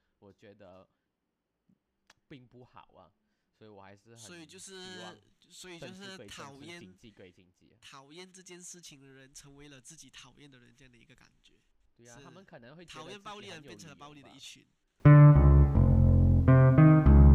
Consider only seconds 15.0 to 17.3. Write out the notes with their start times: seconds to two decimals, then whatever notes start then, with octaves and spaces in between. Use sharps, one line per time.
15.05 D3
15.35 C#2
15.75 F1
16.48 C3
16.78 D#3
17.06 C#2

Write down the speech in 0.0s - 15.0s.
我觉得并不好啊。所以我还是很所以就是，所以就是讨厌经济归经济啊。讨厌这件事情的人，成为了自己讨厌的人这样的一个感觉。对啊，他们可能会讨厌暴力的人变成了暴力的一群。